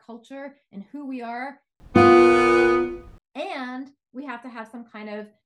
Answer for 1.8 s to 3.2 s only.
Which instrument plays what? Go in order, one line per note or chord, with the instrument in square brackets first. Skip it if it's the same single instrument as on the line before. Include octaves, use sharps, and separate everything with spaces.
[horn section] A#2 B3 [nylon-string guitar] F4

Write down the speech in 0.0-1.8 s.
culture and who we are.